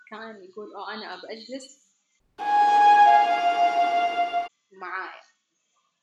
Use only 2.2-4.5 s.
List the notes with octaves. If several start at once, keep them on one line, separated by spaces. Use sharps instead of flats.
G#5
F5